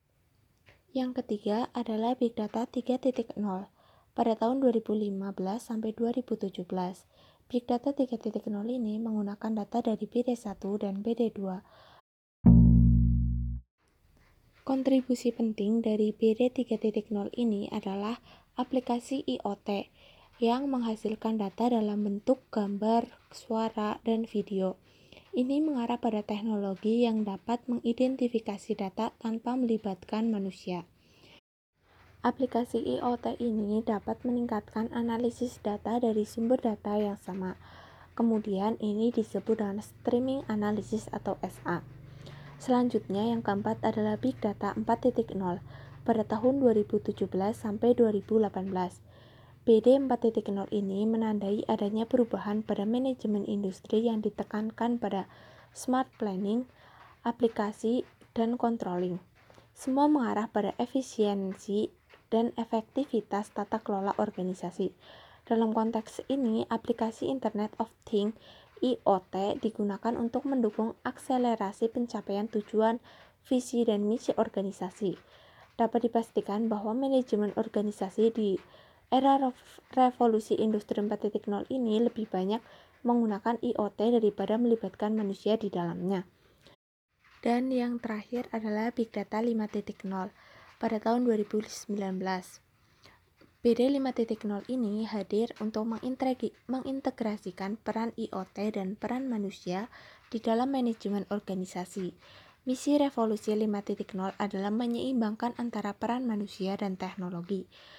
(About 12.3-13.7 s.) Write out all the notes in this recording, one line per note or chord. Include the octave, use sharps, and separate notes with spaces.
B1 F3 A#3